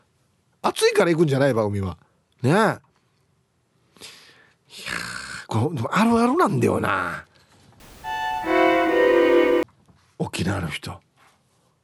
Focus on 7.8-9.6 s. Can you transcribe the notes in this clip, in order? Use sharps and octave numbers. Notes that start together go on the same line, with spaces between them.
F#5 A5
E4 F#4 C5 F5 F#5
C#4 D#4 F4 G4 B4 C5